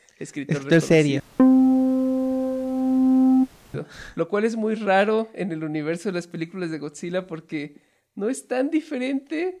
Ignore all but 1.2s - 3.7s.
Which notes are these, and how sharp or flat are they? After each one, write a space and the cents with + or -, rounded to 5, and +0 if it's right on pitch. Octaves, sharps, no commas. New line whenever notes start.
C4 -10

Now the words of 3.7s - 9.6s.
reconocido. Lo cual es muy raro en el universo de las películas de Godzilla porque no es tan diferente.